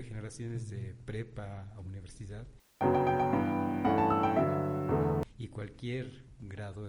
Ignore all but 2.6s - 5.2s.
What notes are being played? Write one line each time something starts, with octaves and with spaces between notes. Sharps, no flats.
G1 F#2 C#3 F#3 B3 G5
G5
G5
G5
G2 E3 B3
G2 E3 A3 C#4 F#5
A5
E6
G5
G2 D3 F#3 E5
E1 E2 D3 A3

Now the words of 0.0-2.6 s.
de generaciones de prepa a universidad